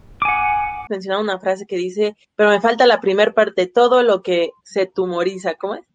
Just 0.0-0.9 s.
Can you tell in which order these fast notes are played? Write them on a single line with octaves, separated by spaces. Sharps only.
D6 G#5 F#5